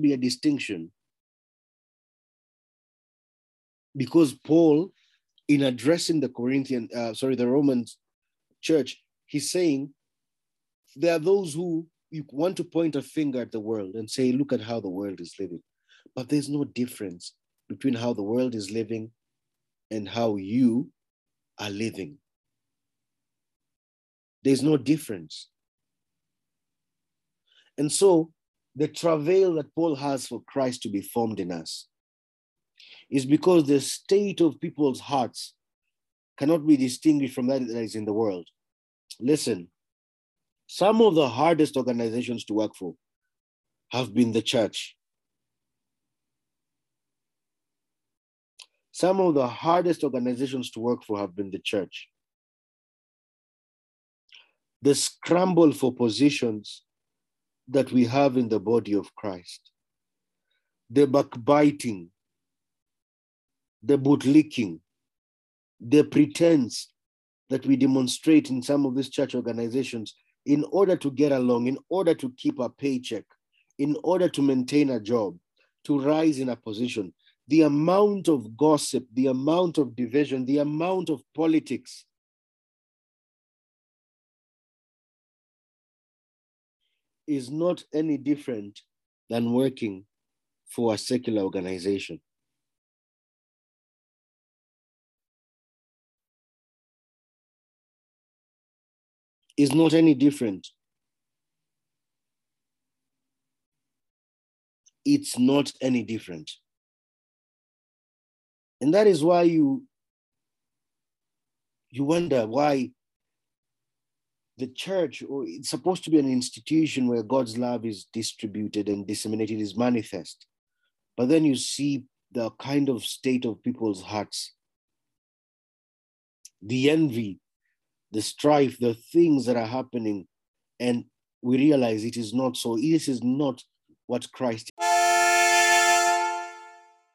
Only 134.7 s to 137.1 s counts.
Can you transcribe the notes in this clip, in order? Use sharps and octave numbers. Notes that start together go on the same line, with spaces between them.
F4 A4